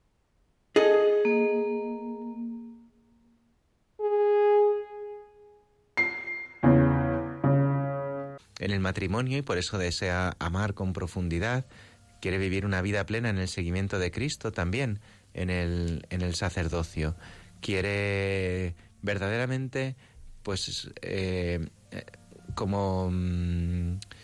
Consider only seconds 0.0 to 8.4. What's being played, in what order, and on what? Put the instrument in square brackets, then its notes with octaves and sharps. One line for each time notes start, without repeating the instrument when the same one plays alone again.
[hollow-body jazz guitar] G#4 A4 D#5
[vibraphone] A#3
[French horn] G#4
[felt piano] C7
E2 C#3
C#3